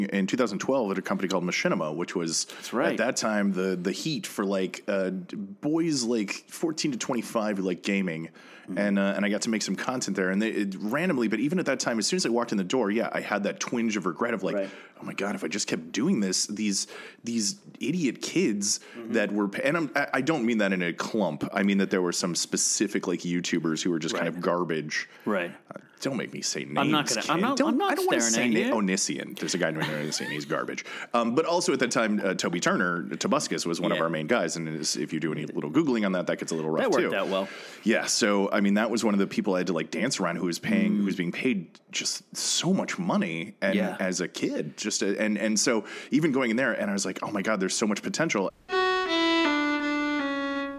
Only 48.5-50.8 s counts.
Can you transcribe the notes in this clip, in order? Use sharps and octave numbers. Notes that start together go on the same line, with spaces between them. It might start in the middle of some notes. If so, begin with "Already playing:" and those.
F#4
E4
D4
D4
C#4